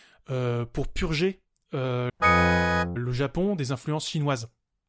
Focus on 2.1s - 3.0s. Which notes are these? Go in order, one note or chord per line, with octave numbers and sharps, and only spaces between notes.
F2 B4 D#5 G#5 D#6 C#7